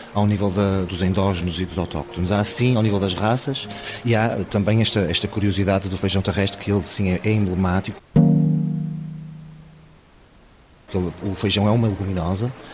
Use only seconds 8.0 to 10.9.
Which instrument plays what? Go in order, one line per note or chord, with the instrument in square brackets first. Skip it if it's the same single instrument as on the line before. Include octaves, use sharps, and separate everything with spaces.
[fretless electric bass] D#3 F#3 A#3 C#4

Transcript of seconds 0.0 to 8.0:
ao nível da, dos endógenos e dos autóctones. Há sim ao nível das raças e há também esta, esta curiosidade do feijão terrestre, que ele sim é, é emblemático,